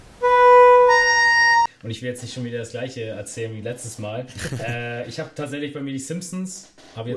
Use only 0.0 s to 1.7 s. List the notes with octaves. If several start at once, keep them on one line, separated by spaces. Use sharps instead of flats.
B4
A#5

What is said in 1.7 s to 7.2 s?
und ich will jetzt nicht schon wieder das gleiche erzählen wie letztes Mal. äh, ich habe tatsächlich bei mir die Simpsons, habe cool.